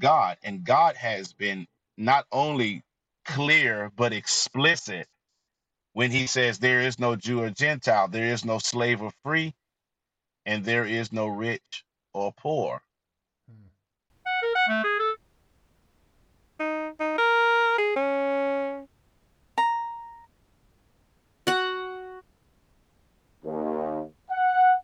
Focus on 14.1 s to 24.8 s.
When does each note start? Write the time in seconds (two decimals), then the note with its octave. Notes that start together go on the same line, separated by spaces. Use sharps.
14.26 F#5
14.42 A#4
14.55 F#5
14.68 A3
14.84 G#4
14.99 A4
16.60 D#4
17.00 D#4
17.18 A#4
17.78 G#4
17.96 C#4
19.58 A#5
21.47 F#4 F#5
23.45 D#2
24.30 F#5